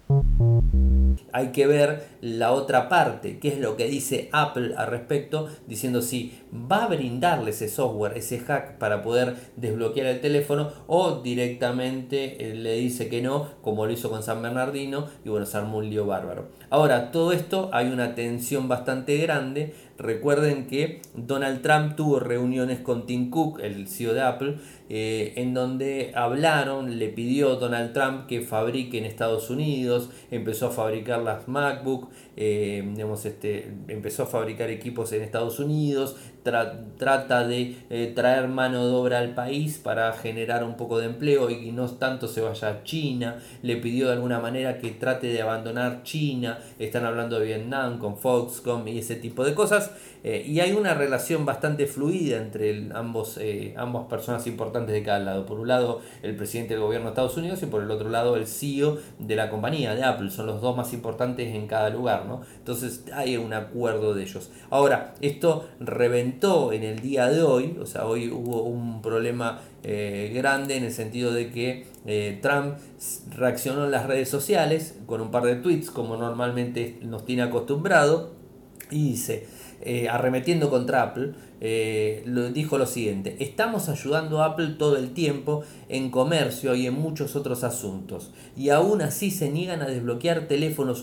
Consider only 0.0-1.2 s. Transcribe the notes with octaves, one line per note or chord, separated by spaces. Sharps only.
C#3
D1
A#2
E1
C2
C2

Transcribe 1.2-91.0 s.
hay que ver la otra parte, qué es lo que dice Apple al respecto, diciendo si va a brindarle ese software, ese hack para poder desbloquear el teléfono o directamente eh, le dice que no, como lo hizo con San Bernardino y bueno, se armó un lío bárbaro. Ahora, todo esto hay una tensión bastante grande. Recuerden que Donald Trump tuvo reuniones con Tim Cook, el CEO de Apple, eh, en donde hablaron, le pidió Donald Trump que fabrique en Estados Unidos, empezó a fabricar las MacBook, eh, este, empezó a fabricar equipos en Estados Unidos, trata de eh, traer mano de obra al país para generar un poco de empleo y no tanto se vaya a China, le pidió de alguna manera que trate de abandonar China, están hablando de Vietnam con Foxconn y ese tipo de cosas, y hay una relación bastante fluida entre ambos, ambas personas importantes de cada lado. Por un lado, el presidente del gobierno de Estados Unidos y por el otro lado, el CEO de la compañía, de Apple. Son los dos más importantes en cada lugar, ¿no? Entonces hay un acuerdo de ellos. Ahora, esto reventó en el día de hoy, o sea, hoy hubo un problema eh, grande en el sentido de que eh, Trump reaccionó en las redes sociales con un par de tweets como normalmente nos tiene acostumbrado y dice eh, arremetiendo contra Apple, eh, dijo lo siguiente, estamos ayudando a Apple todo el tiempo en comercio y en muchos otros asuntos, y aún así se niegan a desbloquear teléfonos